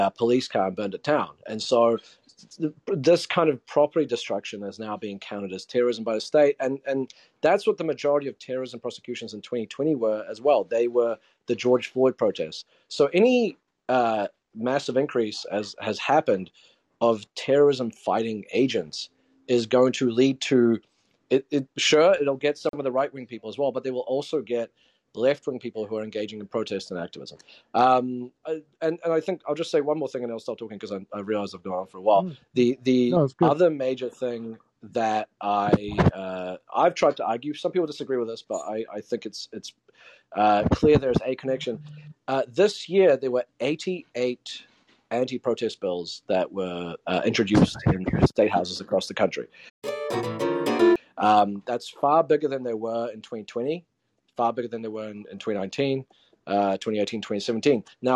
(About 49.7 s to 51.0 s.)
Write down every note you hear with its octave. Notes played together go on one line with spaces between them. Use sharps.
G#4 A4 C#5 D5
A2 C3 D#3 F3 A#3 F#4
E2 A2 E3
D3 D#3 F3 C#4
A#3 B3 D4 F#4 G#4 C5
G3 A3 E4 F4